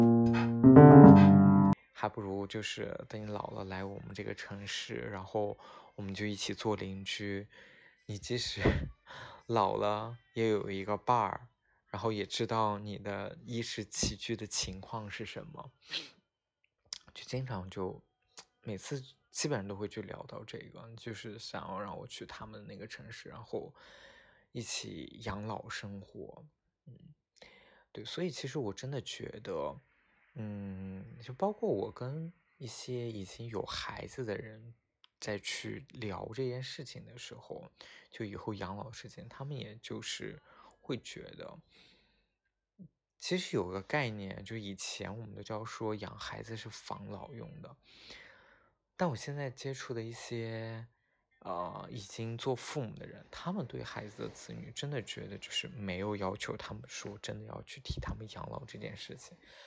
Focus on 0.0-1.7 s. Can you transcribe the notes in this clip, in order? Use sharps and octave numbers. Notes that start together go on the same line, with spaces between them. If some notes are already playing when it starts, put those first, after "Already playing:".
Already playing: A#2
C3
D3
C#3
G2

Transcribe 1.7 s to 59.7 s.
还不如就是等你老了来我们这个城市，然后我们就一起做邻居，你即使老了也有一个伴儿，然后也知道你的衣食起居的情况是什么。就经常就每次基本上都会去聊到这个，就是想要让我去他们那个城市，然后一起养老生活。嗯，对，所以其实我真的觉得，嗯，就包括我跟一些已经有孩子的人在去聊这件事情的时候，就以后养老事情，他们也就是会觉得。其实有个概念，就以前我们都叫说养孩子是防老用的，但我现在接触的一些，呃，已经做父母的人，他们对孩子的子女真的觉得就是没有要求他们说真的要去替他们养老这件事情，